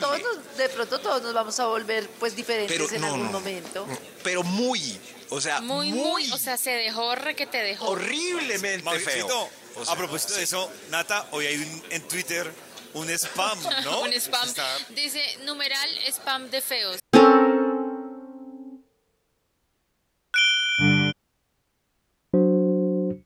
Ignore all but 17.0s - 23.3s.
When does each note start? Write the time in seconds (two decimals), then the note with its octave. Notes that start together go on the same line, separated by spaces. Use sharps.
17.13 C4 C#4 A4 A#4
20.34 F#6 D7 G7
20.79 G2 D3 G3
22.34 F#3 D4 F#4 C5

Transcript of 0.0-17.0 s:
todos nos- de pronto todos nos vamos a volver pues diferentes Pero en no, algún no. momento. Pero muy, o sea, Muy, muy, o sea, se dejó re que te dejó. horriblemente Mauricito, feo. O sea, a propósito de eso, Nata, hoy hay un- en Twitter un spam, ¿no? Un spam. Está- Dice numeral spam de feos.